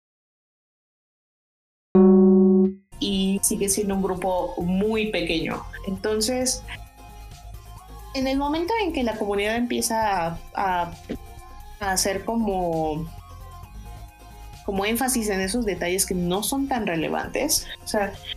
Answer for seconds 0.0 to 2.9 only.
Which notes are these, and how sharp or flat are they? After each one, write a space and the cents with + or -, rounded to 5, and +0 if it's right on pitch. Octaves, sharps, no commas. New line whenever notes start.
G3 +0 F#4 +0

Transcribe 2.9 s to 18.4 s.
y sigue siendo un grupo muy pequeño. Entonces, en el momento en que la comunidad empieza a, hacer como como énfasis en esos detalles que no son tan relevantes. O sea,